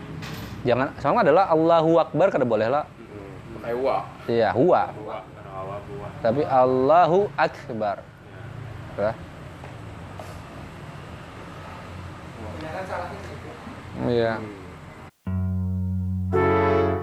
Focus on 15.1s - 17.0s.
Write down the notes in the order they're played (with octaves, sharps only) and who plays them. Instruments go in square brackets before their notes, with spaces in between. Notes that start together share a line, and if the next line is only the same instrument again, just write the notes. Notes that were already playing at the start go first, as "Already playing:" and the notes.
[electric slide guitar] F#2
[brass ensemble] C#3 E4 [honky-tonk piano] F#4 [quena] A4